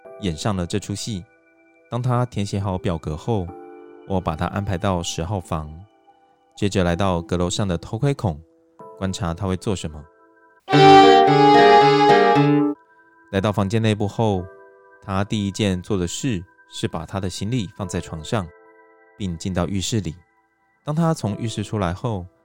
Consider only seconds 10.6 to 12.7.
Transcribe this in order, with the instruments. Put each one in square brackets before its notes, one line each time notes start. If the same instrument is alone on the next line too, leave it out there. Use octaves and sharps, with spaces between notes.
[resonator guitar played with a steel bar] D3 [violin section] G4
[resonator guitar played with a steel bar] G3 A#3
[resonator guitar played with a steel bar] D3 [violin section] G#4
[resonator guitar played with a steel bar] G3 A#3
D3
G3 A#3
D3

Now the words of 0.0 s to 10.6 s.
演上了这出戏。当他填写好表格后，我把他安排到十号房，接着来到阁楼上的偷窥孔，观察他会做什么。